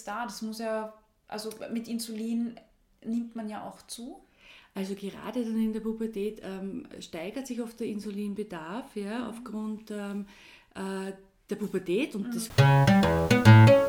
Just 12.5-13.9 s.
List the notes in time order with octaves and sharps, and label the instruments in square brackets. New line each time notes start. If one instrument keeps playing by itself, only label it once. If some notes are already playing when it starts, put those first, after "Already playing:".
[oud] C#3
G3
E2
B3
A2
C#4